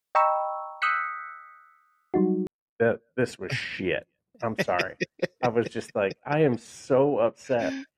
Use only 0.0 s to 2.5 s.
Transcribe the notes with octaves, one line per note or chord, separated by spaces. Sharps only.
D#5 G5 A#5 B5 C#6 E6
D#6 E6 F#6 G6 B6 C#7
F#3 G3 D#4 F#4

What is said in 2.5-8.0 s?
that this was shit. I'm sorry. I was just like, I am so upset.